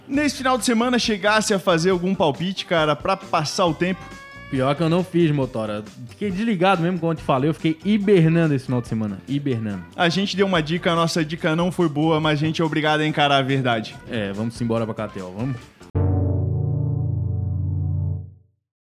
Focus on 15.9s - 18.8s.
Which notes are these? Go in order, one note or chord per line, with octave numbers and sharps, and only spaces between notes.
F#2 A#2 D3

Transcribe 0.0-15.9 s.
nesse final de semana chegasse a fazer algum palpite, cara, pra passar o tempo? Pior que eu não fiz, Motora. Fiquei desligado mesmo quando eu te falei. Eu fiquei hibernando esse final de semana. Hibernando. A gente deu uma dica, a nossa dica não foi boa, mas a gente é obrigado a encarar a verdade. É, vamos embora pra KTO, vamos?